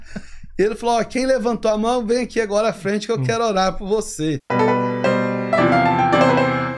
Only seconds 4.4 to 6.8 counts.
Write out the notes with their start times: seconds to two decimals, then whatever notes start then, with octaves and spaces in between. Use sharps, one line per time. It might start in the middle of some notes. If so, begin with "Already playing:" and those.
4.50 B2 G3 B4
4.59 A4
4.68 B4
5.04 B2 G3 C5
5.53 E5
5.58 E2 C3 F3 D5
5.72 F5
5.85 A5
5.99 G5
6.12 E2 C3 E3 D5
6.21 C5
6.29 B4
6.37 C5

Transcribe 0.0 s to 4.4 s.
Ele falou: Ó, quem levantou a mão, vem aqui agora à frente que Hum. eu quero orar por você.